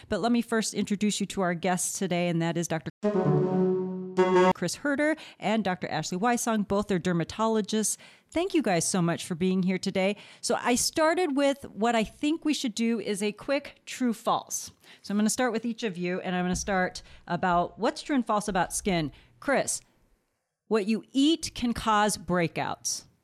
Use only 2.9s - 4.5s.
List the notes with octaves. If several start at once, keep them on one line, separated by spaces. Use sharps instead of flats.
G#3
F#3
D3
F#3
F#3
F#3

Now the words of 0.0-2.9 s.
But let me first introduce you to our guests today, and that is Dr.